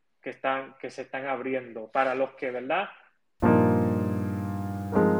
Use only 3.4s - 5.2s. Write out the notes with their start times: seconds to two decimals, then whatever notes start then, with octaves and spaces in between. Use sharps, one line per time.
3.42 G2 A#2 F3 A#3 D#4
4.92 F3 G#3 C4 D#4 A#4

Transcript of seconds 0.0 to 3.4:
que, están, que se están abriendo para los que, ¿verdad?